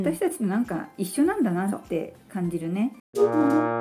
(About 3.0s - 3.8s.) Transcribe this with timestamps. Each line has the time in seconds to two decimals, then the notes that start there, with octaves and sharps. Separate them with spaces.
3.15 A#2 G#4
3.33 D#4
3.41 C#4
3.51 D#4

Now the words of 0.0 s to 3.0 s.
私たちとなんか一緒なんだなって感じるね。